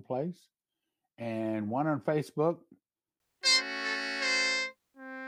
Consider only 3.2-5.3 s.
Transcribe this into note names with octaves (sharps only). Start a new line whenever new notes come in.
A3 C#4 F#4 C5
A4
C5
C4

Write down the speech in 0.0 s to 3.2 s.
place, and one on Facebook.